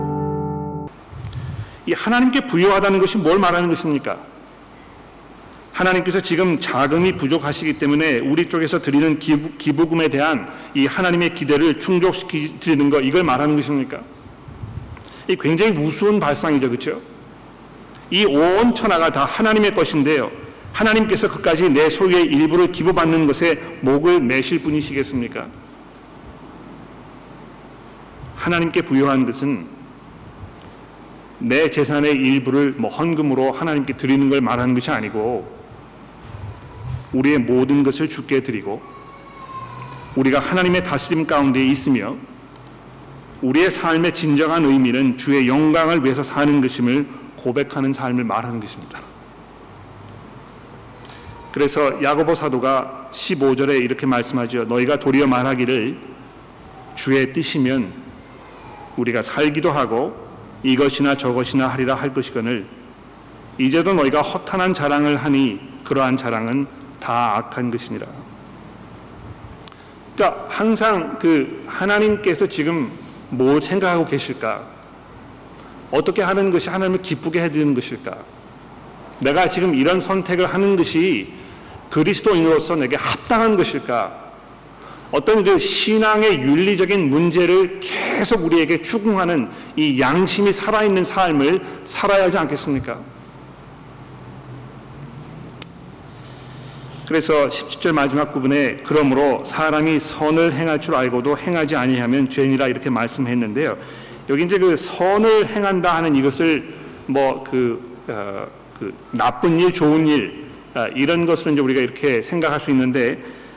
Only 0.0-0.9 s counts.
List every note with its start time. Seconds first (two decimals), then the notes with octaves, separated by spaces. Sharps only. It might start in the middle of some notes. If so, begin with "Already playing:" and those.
Already playing: E2 D3 G3 D4 A4
0.71 D3 G3